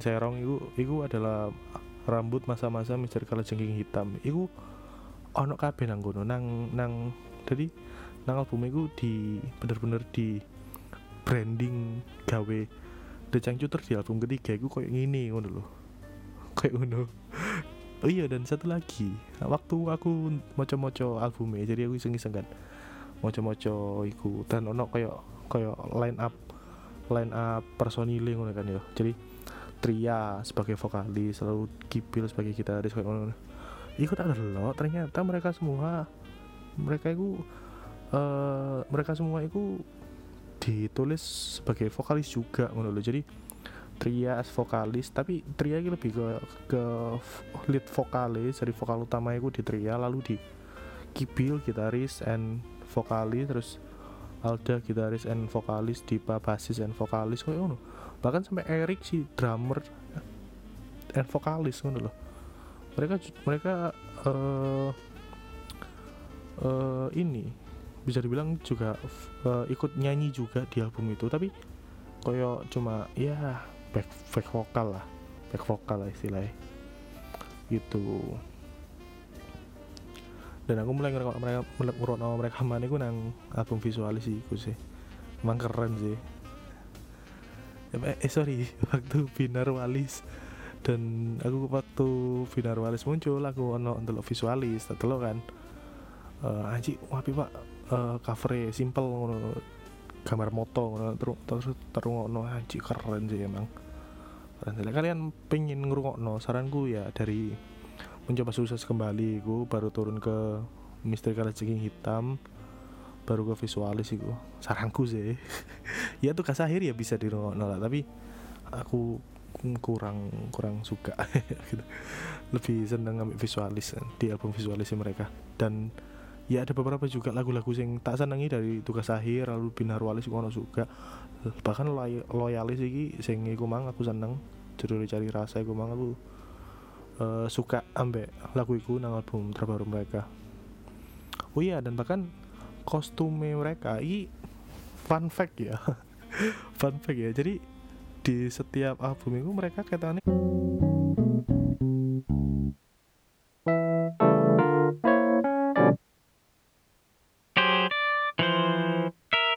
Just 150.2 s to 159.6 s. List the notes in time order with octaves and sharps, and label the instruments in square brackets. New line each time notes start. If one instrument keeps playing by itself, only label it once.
[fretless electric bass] F2 F#3 G#3 C4
F#2 D#3 C#4
B2 G#3 A3
E1 B1 C#4
C3
C#2
[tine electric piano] E3 E5
C#3 E3 G3 A3 A4
D3 F4 A#4
A#3 E4 C5 C#5
C#4
B2 D3 F3 G3 C#4 D5
[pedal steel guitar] F#3 G4 G#4 C5
D5
E3 F3 C5
A#4 E5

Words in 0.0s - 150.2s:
serong itu itu adalah rambut masa-masa Mister Kalajengking hitam. Itu ono kabeh nang gono nang nang jadi nang album itu di bener-bener di branding gawe The Cangcuter di album ketiga itu kayak gini ngono loh kayak ngono. Oh iya dan satu lagi. Waktu aku moco-moco albumnya jadi aku iseng-iseng kan. Moco-moco iku dan ono kayak kayak line up line up personil ngono kan ya. Jadi Tria sebagai vokalis lalu Kipil sebagai gitaris kayak ngono Iku tak lo ternyata mereka semua mereka itu uh, mereka semua itu ditulis sebagai vokalis juga loh jadi Tria as vokalis tapi Tria ini lebih ke ke lead vokalis. Dari vokal utama itu di Tria lalu di Kipil gitaris and vokalis terus Alda gitaris and vokalis Dipa basis and vokalis kok ngono. Bahkan sampai Eric si drummer and vokalis ngono loh mereka mereka uh, uh, ini bisa dibilang juga uh, ikut nyanyi juga di album itu. Tapi koyo cuma ya back back vokal lah. Back vokal lah istilahnya. Gitu. Dan aku mulai ngerokok mereka ngerokok nama mereka mana aku nang album visualis sih aku sih. Emang keren sih. Eh, eh sorry waktu binar walis dan aku waktu binar walis muncul aku ono untuk visualis lo kan. Uh, anji wapi pak uh, cover simple ngono. Gambar moto ngono terus terungokno anji keren sih emang. Keren kalian pengen ngerungokno saranku ya dari mencoba sukses kembali gue baru turun ke misteri kala jengking hitam baru ke visualis itu saranku sih. Ya tuh akhir ya bisa di lah tapi aku kurang kurang suka. Gitu. lebih seneng ngambil visualis di album visualis mereka. Dan ya ada beberapa juga lagu-lagu yang tak senengi dari tugas akhir lalu binar walis gue suka bahkan loyalis iki sing iku mang aku seneng judul cari rasa iku mang aku uh, suka ambek lagu itu nang album terbaru mereka. Oh iya dan bahkan kostumnya mereka ini fun fact ya. Fun fact ya. Jadi di setiap album itu mereka kaitannya